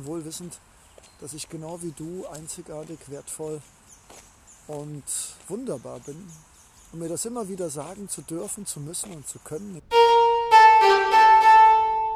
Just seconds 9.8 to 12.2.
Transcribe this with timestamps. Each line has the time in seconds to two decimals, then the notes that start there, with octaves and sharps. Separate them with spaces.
9.92 A#4
10.51 A4
10.81 G4
11.11 A4
11.41 A4